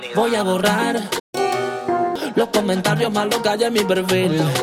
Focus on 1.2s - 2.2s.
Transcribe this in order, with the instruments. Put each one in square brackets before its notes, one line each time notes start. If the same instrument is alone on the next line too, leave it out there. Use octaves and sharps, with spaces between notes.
[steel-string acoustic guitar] F#4 G4
B2
[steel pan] F4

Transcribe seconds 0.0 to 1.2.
Voy a borrar